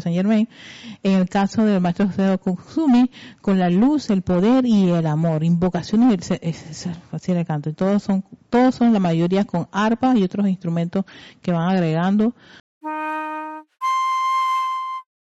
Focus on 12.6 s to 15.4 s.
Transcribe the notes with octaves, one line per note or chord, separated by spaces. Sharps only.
D#4
C6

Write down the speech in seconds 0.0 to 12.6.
Saint Germain, en el caso del maestro Ascendido Kusumi, con la luz, el poder y el amor, invocaciones, así le canto, y todos son, todos son la mayoría con arpa y otros instrumentos que van agregando,